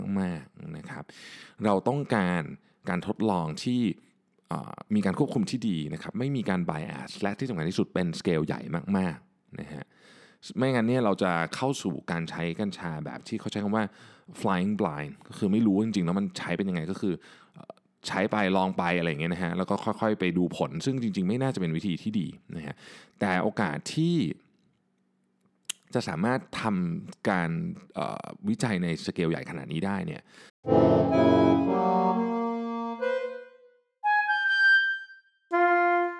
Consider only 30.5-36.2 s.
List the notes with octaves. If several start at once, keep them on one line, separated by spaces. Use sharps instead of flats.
F#2 A#2 D3 E3 C4
F#2 A#2 C#3 E4 G#5
F#3 G3 A#3
A#3
B4 C5
G#5
G6
G6
F4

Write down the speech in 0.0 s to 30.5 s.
มากๆนะครับเราต้องการการทดลองที่ มีการควบคุมที่ดีนะครับไม่มีการ bias และที่สำคัญที่สุดเป็นสเกลใหญ่ มากๆนะฮะไม่งั้นเนี่ยเราจะเข้าสู่การใช้กัญชาแบบที่เขาใช้คำว่า flying blind ก็คือไม่รู้จริงๆแล้วมันใช้เป็นยังไงก็คือ ใช้ไปลองไปอะไรอย่างเงี้ยนะฮะแล้วก็ค่อยๆ ไปดูผล ซึ่งจริง ๆ ไม่น่าจะเป็นวิธีที่ดีนะฮะแต่โอกาสที่จะสามารถทำการวิจัยในสเกลใหญ่ขนาดนี้ได้เนี่ย